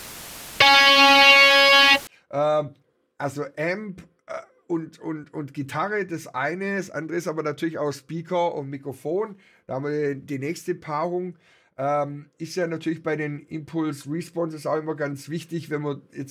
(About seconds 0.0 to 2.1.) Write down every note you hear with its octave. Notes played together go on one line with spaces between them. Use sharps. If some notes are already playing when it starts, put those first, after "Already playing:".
C#5 G#5